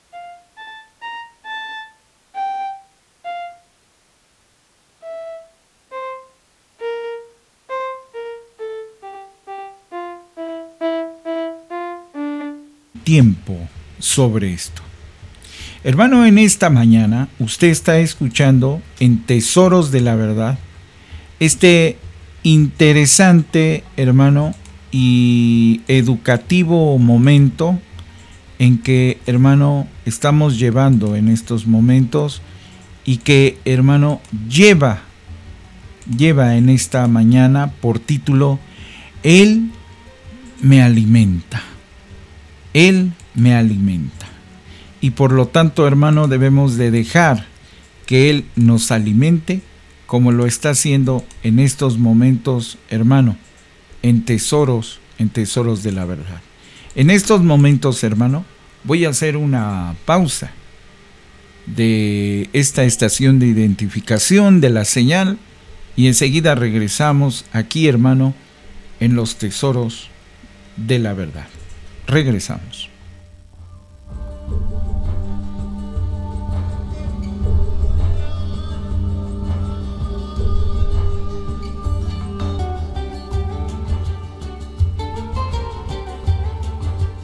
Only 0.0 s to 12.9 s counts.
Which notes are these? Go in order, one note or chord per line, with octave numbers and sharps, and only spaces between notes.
F5
A5
A#5
A5
G5
F5
E5
C5
A#4
C5
A#4
A4
G4
G4
F4
E4
E4
E4
F4
D4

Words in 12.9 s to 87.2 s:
tiempo sobre esto. Hermano, en esta mañana usted está escuchando en Tesoros de la Verdad este interesante, hermano, y educativo momento en que, hermano, estamos llevando en estos momentos y que, hermano, lleva, lleva en esta mañana por título, Él me alimenta. Él me alimenta y por lo tanto, hermano, debemos de dejar que Él nos alimente como lo está haciendo en estos momentos, hermano, en tesoros, en tesoros de la verdad. En estos momentos, hermano, voy a hacer una pausa de esta estación de identificación de la señal y enseguida regresamos aquí, hermano, en los tesoros de la verdad. Regresamos.